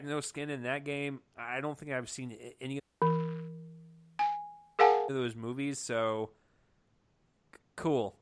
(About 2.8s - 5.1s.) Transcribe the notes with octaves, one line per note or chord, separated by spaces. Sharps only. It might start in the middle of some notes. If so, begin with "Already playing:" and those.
E3
G#5
G#4 A#4 F5 F#5 G#5 A5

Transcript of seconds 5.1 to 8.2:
of those movies. So cool.